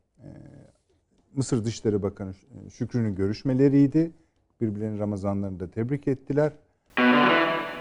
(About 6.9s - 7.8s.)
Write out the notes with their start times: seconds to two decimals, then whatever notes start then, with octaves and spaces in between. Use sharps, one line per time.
6.98 B2
7.13 D3
7.23 F#3
7.29 E3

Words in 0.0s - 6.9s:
e, Mısır Dışişleri Bakanı Şükrü'nün görüşmeleriydi. Birbirlerinin Ramazanlarını da tebrik ettiler.